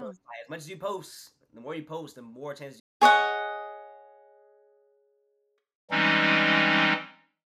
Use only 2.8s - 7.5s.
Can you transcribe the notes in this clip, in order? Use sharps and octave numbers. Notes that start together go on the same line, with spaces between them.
G#4 C#5 D#5 F#5
E3 G3 G#3 C4 C#4 D#4